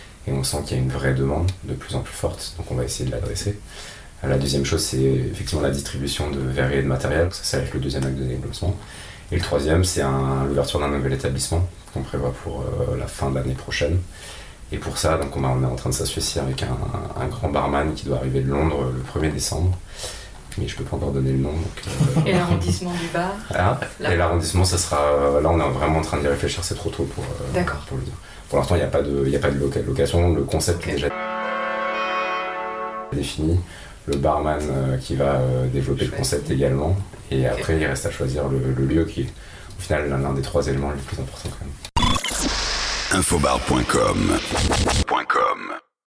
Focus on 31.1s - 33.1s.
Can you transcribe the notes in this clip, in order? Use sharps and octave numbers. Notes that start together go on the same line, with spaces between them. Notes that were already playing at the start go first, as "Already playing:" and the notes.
Already playing: A2 F#3 A3
C5
D#5
A4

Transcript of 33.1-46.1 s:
défini. Le barman qui va développer le concept également. Et après, il reste à choisir le, le lieu qui est au final l'un des trois éléments les plus importants quand même. Infobar.com